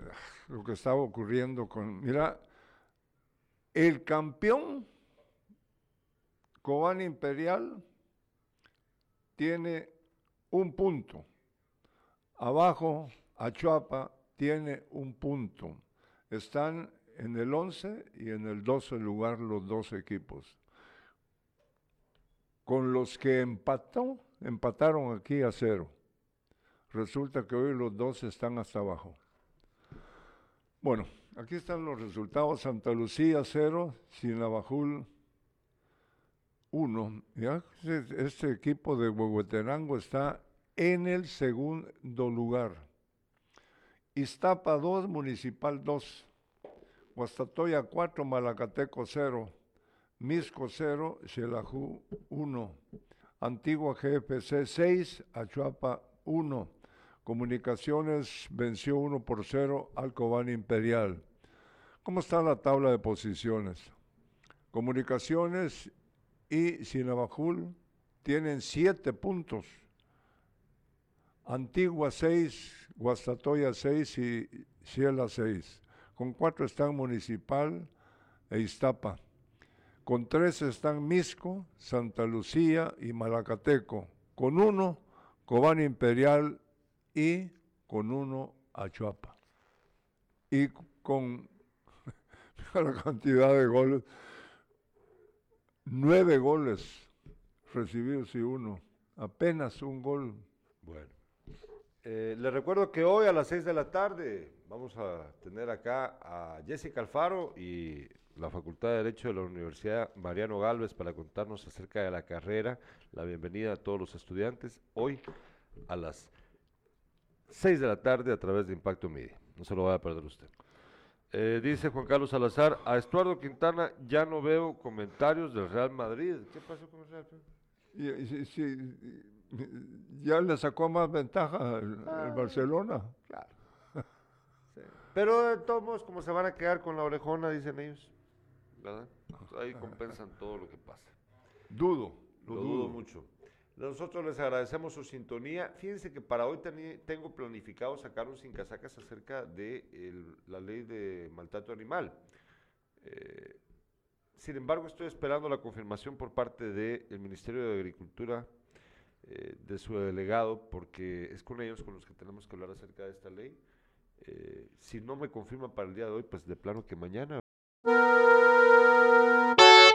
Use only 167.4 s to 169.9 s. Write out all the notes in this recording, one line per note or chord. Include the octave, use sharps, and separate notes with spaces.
B3 A#4
F#4 A4 C#5